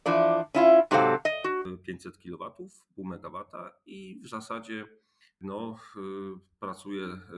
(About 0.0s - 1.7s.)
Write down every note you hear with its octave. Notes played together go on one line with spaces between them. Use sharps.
E3 F3 D4 D5
C#4 E4 F4
G#2 C3 F#3 C4 A4 F5
D#5
F#4